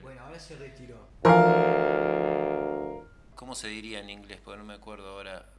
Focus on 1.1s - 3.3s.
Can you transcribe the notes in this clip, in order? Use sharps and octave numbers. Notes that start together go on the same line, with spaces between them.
D2 E3 F3 A#4 F5